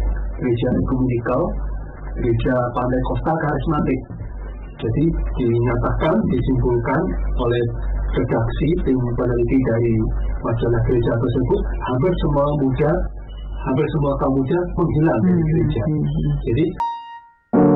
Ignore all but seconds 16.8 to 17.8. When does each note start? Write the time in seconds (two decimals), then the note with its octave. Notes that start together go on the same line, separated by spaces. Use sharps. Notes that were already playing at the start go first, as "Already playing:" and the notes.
Already playing: A#5
17.53 D3 F#3 A#3